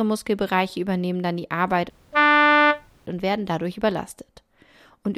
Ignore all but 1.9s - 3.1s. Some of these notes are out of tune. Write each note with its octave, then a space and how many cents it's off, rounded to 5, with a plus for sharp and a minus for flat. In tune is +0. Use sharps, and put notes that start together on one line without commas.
D4 +15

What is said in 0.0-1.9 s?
Muskelbereiche übernehmen dann die Arbeit